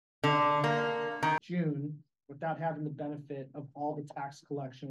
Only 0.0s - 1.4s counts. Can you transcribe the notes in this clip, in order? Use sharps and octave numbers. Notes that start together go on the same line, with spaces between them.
D3
A#3
D#3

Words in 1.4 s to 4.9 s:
June without having the benefit of all the tax collection,